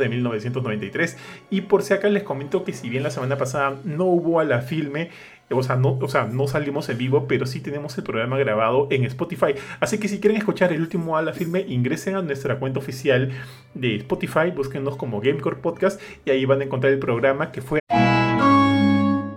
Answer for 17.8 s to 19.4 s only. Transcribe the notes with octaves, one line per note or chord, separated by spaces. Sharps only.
C2 B2 G#3 E4 F5 G#5
G#2 C#4 C#5 C#6 D6 F6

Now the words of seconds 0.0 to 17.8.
de 1993. Y por si acá les comento que si bien la semana pasada no hubo a la filme, o sea, no, salimos en vivo, pero sí tenemos el programa grabado en Spotify. Así que si quieren escuchar el último a la filme, ingresen a nuestra cuenta oficial de Spotify, búsquenos como Gamecore Podcast y ahí van a encontrar el programa que fue